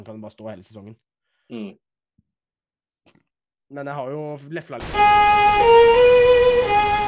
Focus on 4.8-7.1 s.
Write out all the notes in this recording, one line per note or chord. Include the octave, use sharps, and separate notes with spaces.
G#4
A#4
B4
G#4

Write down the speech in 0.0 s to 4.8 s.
kan jo bare stå hele sesongen. Mm. Men jeg har jo lefla